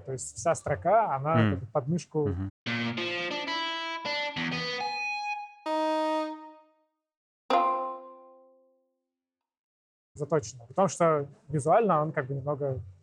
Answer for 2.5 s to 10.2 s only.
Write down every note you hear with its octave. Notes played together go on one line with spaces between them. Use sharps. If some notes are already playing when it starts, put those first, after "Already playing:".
A#2
F3
D4
E4
D4
E2
B3
G#5
D#4
C4 F4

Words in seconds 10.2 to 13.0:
заточена. Потому что визуально он как бы немного